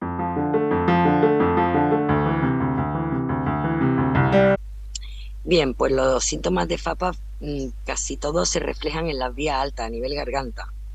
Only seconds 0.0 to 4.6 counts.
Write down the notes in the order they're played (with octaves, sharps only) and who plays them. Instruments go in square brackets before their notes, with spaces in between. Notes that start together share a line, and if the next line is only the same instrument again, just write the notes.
[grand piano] F2
F3
D3
A3
F2
F3
D3
A3
F2
F3
D3
A3
D2
E3
C3
D2
D2
E3
C3
D2
D2
E3
C3
D2
C2
G3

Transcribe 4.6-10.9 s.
Bien, pues los síntomas de FAPA mm, casi todos se reflejan en las vías altas a nivel garganta,